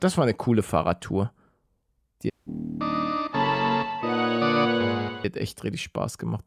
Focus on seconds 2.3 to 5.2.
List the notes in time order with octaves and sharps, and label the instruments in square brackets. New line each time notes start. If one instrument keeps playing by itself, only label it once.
[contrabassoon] D#1
[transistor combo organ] D4 D#4
[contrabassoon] F#1 [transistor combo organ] C#3 A#3 A4 [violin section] A5 B5
[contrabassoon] A#2 [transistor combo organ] D#4 [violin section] B4 C#5 F#5
[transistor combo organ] D3 D5 D#6
G#2